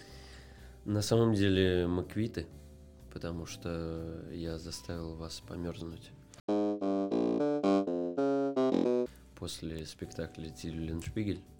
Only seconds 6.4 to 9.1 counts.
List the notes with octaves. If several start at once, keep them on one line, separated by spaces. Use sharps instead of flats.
G#2
G2
A#1
D3
G2
F2
C#3
C3
F1
B2